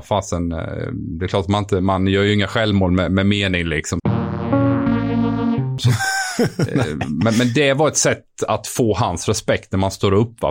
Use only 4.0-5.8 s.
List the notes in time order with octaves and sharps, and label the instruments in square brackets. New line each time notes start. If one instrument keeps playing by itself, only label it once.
[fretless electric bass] F#2 D#3 G3 [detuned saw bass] A#2
[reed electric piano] C#4
[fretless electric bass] A1 [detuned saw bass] A#3
[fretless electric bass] C3